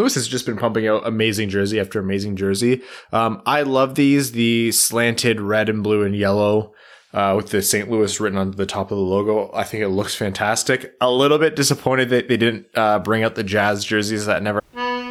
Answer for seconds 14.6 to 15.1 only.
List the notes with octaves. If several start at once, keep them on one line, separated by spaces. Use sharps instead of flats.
B3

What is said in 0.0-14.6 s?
Louis has just been pumping out amazing jersey after amazing jersey. Um, I love these, the slanted red and blue and yellow uh, with the St. Louis written on the top of the logo. I think it looks fantastic. A little bit disappointed that they didn't uh, bring out the Jazz jerseys that never